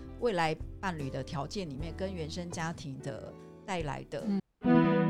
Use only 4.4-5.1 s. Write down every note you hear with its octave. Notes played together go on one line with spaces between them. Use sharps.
E3 G3 B3 E4
A3
G3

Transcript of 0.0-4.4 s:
未来伴侣的条件里面，跟原生家庭的。带来的